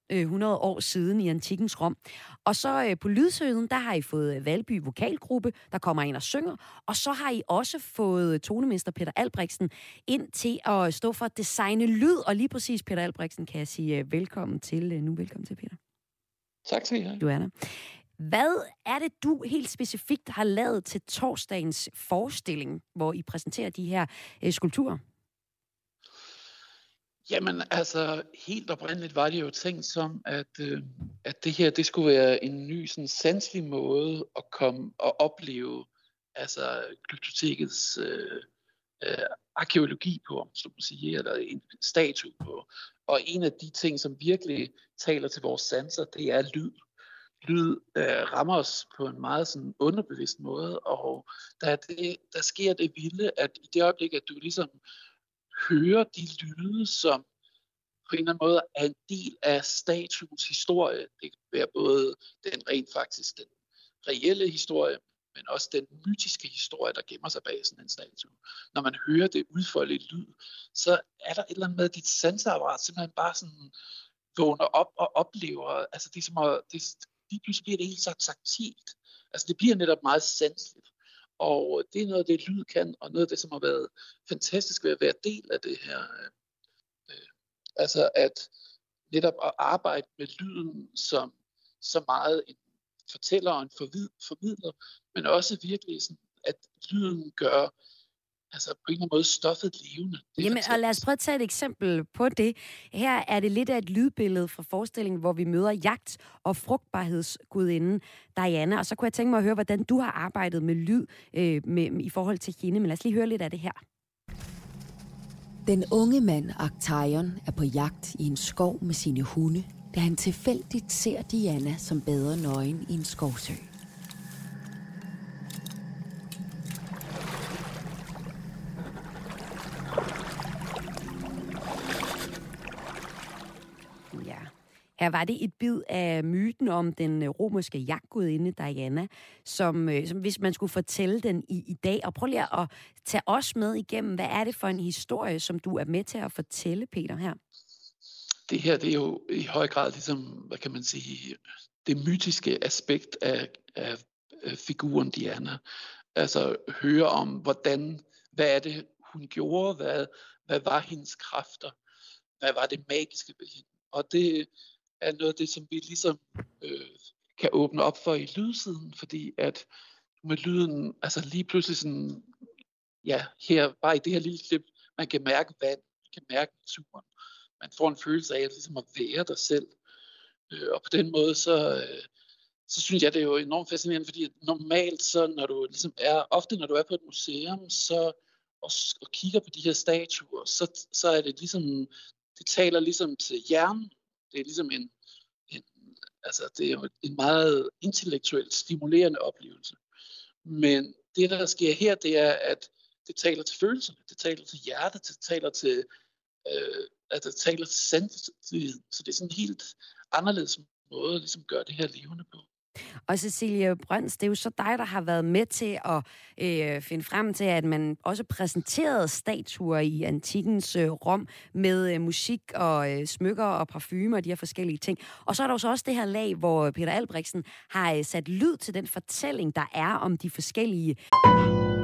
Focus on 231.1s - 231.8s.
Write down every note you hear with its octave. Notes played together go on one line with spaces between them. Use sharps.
C6
A#1 G#2 F3 B4 B5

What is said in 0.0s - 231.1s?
100 år siden i antikkens Rom. Og så øh, på Lydsøden, der har I fået Valby Vokalgruppe, der kommer ind og synger. Og så har I også fået tonemester Peter Albrechtsen ind til at stå for at designe lyd. Og lige præcis Peter Albrechtsen kan jeg sige øh, velkommen til. Øh, nu velkommen til, Peter. Tak skal I have. Du er der. Hvad er det, du helt specifikt har lavet til torsdagens forestilling, hvor I præsenterer de her øh, skulpturer? Jamen altså, helt oprindeligt var det jo tænkt som, at, øh, at det her, det skulle være en ny sådan sanselig måde at komme og opleve altså glyptotekets øh, øh, arkeologi på, om man sige, eller en statue på. Og en af de ting, som virkelig taler til vores sanser, det er lyd. Lyd øh, rammer os på en meget sådan underbevidst måde, og der, det, der sker det vilde, at i det øjeblik, at du ligesom høre de lyde, som på en eller anden måde er en del af statuens historie. Det kan være både den rent faktisk den reelle historie, men også den mytiske historie, der gemmer sig bag sådan en statue. Når man hører det udfolde lyd, så er der et eller andet med, at dit sanseapparat simpelthen bare sådan vågner op og oplever, altså det er som at, det, lige pludselig bliver det helt så taktilt. Altså det bliver netop meget sanseligt. Og øh, det er noget af det, lyd kan, og noget af det, som har været fantastisk ved at være del af det her. Øh, øh altså at netop at arbejde med lyden som så meget en fortæller og en formidler, men også virkelig sådan, at lyden gør altså på en eller anden måde stoffet levende. Jamen, og lad os prøve at tage et eksempel på det. Her er det lidt af et lydbillede fra forestillingen, hvor vi møder jagt- og frugtbarhedsgudinden Diana, og så kunne jeg tænke mig at høre, hvordan du har arbejdet med lyd øh, med, i forhold til hende, men lad os lige høre lidt af det her. Den unge mand, Actaeon, er på jagt i en skov med sine hunde, da han tilfældigt ser Diana som bader nøgen i en skovsø. Her var det et bid af myten om den øh, romerske jagtgudinde Diana, som, øh, som hvis man skulle fortælle den i, i dag. Og prøv lige at tage os med igennem, hvad er det for en historie, som du er med til at fortælle, Peter, her? Det her, det er jo i høj grad ligesom, hvad kan man sige, det mytiske aspekt af, af figuren Diana. Altså høre om, hvordan, hvad er det, hun gjorde, hvad, hvad var hendes kræfter, hvad var det magiske ved hende. Og det, er noget af det, som vi ligesom øh, kan åbne op for i lydsiden, fordi at med lyden, altså lige pludselig sådan, ja, her, bare i det her lille klip, man kan mærke vand, man kan mærke naturen. Man får en følelse af at, ligesom at være der selv. Øh, og på den måde, så, øh, så synes jeg, det er jo enormt fascinerende, fordi normalt, så når du ligesom er, ofte når du er på et museum, så og, og kigger på de her statuer, så, så er det ligesom, det taler ligesom til hjernen. Det er ligesom en, en altså det er jo en meget intellektuelt stimulerende oplevelse. Men det, der sker her, det er, at det taler til følelserne, det taler til hjertet, det taler til, øh, at det taler til sandheden. Så det er sådan en helt anderledes måde at ligesom gøre det her levende på. Og Cecilie Brøns, det er jo så dig, der har været med til at øh, finde frem til, at man også præsenterede statuer i antikens øh, Rom med øh, musik og øh, smykker og parfumer og de her forskellige ting. Og så er der jo så også det her lag, hvor Peter Albrechtsen har øh, sat lyd til den fortælling, der er om de forskellige